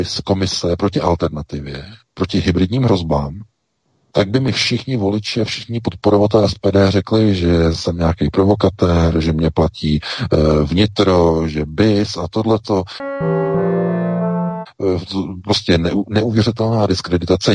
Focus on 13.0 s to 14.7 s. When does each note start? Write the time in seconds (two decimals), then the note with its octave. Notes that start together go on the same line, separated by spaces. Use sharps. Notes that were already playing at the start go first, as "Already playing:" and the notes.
Already playing: C#4
13.21 G2 E3
13.54 A#2 F3
13.88 A3
14.21 A3